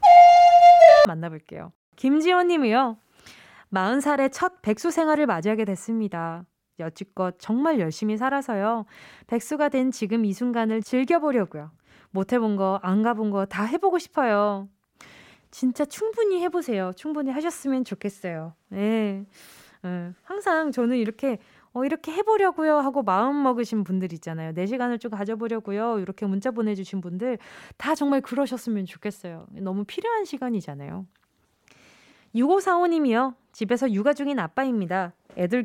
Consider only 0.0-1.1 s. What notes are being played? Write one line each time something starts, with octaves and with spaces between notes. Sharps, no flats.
G#5
F5
F5
E5
D5